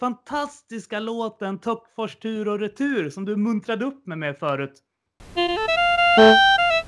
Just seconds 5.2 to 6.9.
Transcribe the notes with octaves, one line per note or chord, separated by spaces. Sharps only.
F4
F4
A4
E5
F5
F5
A3 G5
F5
E5